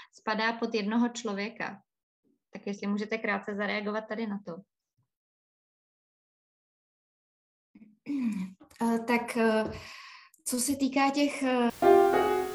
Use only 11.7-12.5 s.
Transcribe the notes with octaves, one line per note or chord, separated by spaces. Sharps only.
F4 G4
F#4 G#4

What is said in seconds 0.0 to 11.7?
spadá pod jednoho člověka. Tak jestli můžete krátce zareagovat tady na to. Tak co se týká těch